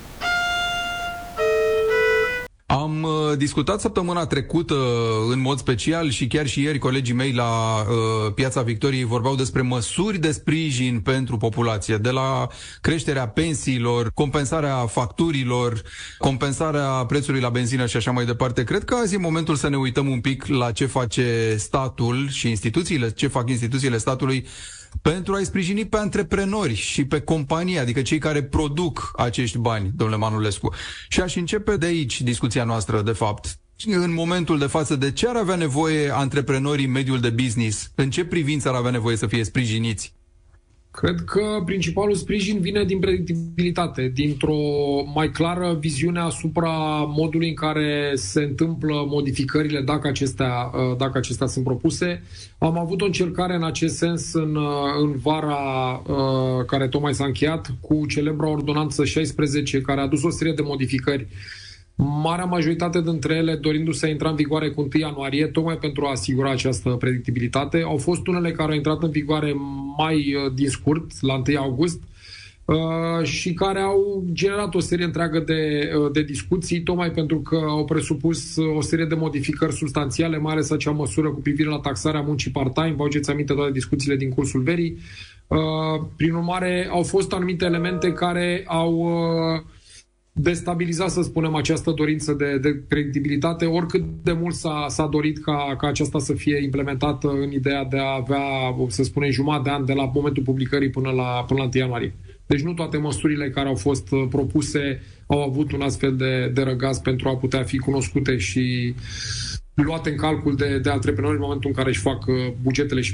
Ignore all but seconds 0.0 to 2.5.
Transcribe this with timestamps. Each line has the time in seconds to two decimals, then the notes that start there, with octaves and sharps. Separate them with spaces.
0.21 F5
1.38 A4 D#5
1.88 B4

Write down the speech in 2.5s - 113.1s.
Am uh, discutat săptămâna trecută în mod special și chiar și ieri colegii mei la uh, Piața Victoriei vorbeau despre măsuri de sprijin pentru populație, de la creșterea pensiilor, compensarea facturilor, compensarea prețului la benzină și așa mai departe. Cred că azi e momentul să ne uităm un pic la ce face statul și instituțiile, ce fac instituțiile statului pentru a-i sprijini pe antreprenori și pe companii, adică cei care produc acești bani, domnule Manulescu. Și aș începe de aici discuția noastră, de fapt. În momentul de față, de ce ar avea nevoie antreprenorii în mediul de business? În ce privință ar avea nevoie să fie sprijiniți? Cred că principalul sprijin vine din predictibilitate, dintr-o mai clară viziune asupra modului în care se întâmplă modificările dacă acestea, uh, dacă acestea sunt propuse. Am avut o încercare în acest sens în, uh, în vara uh, care tocmai s-a încheiat cu celebra ordonanță 16 care a adus o serie de modificări Marea majoritate dintre ele dorindu-se a intra în vigoare cu 1 ianuarie, tocmai pentru a asigura această predictibilitate. Au fost unele care au intrat în vigoare mai uh, din scurt, la 1 august, uh, și care au generat o serie întreagă de, uh, de discuții, tocmai pentru că au presupus o serie de modificări substanțiale, mai ales acea măsură cu privire la taxarea muncii part-time. Vă aduceți aminte toate discuțiile din cursul verii. Prin urmare, au fost anumite elemente care au destabiliza, să spunem, această dorință de, de credibilitate, oricât de mult s-a, s-a dorit ca, ca aceasta să fie implementată în ideea de a avea, să spunem, jumătate de an de la momentul publicării până la, până la 1 ianuarie. Deci nu toate măsurile care au fost uh, propuse au avut un astfel de, de răgaz pentru a putea fi cunoscute și luate în calcul de, de antreprenori în momentul în care își fac uh, bugetele și